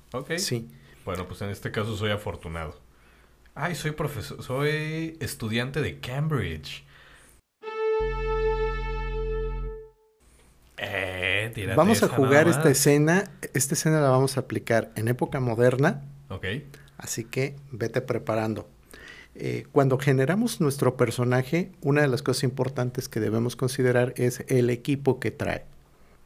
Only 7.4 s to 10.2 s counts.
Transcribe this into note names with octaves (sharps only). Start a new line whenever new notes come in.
A4
F1